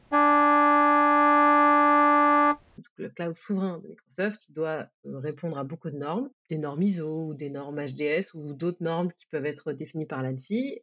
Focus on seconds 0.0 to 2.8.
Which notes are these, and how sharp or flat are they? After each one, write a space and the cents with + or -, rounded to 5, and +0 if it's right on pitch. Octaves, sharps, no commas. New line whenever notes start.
D4 +0 G#5 +0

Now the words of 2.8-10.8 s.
le cloud souverain de Microsoft, il doit euh, répondre à beaucoup de normes, des normes ISO ou des normes HDS ou d'autres normes qui peuvent être définies par l'ANSI.